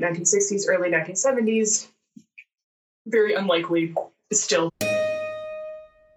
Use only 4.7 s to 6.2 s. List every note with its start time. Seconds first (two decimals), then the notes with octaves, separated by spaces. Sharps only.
4.81 D#5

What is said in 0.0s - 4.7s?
1960s, early 1970s, very unlikely still